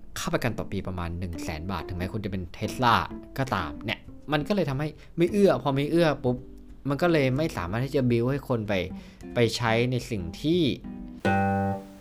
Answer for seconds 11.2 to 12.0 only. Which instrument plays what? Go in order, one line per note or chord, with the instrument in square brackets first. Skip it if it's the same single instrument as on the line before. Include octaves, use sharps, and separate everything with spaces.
[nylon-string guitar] G2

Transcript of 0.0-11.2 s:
ค่าประกันต่อปีประมาณ 1 0 0 0 0แบาท ถึงแม้คุณจะเป็นเทสลา ก็ตามเนี่ยมันก็เลยทำให้ไม่เอื้อ พอไม่เอื้อปุ๊บมันก็เลยไม่สามารถที่จะบิวให้คนไปไปใช้ในสิ่งที่